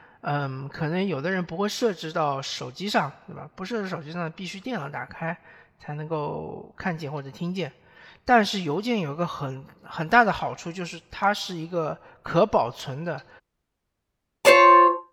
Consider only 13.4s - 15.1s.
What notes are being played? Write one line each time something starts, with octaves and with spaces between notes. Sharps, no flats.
F4 C5 C#5 A5